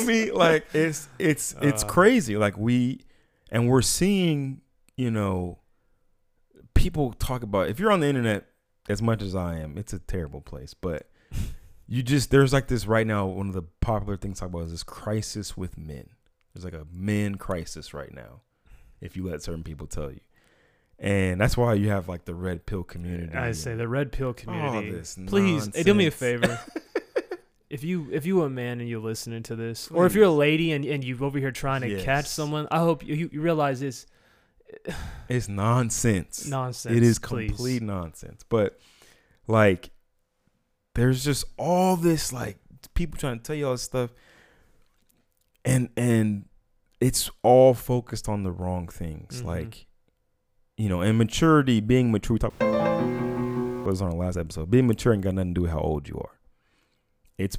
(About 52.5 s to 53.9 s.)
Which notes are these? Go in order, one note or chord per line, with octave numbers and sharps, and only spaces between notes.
A2 C5
D5
E3
C5
B2
B2
B2
B2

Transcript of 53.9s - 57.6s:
about this on the last episode. Being mature ain't got nothing to do with how old you are. It's